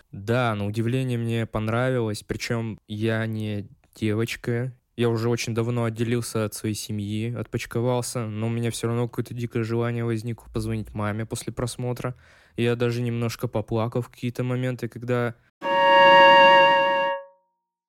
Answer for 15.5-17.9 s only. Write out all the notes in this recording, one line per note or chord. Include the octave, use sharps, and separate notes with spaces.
C#5 A#5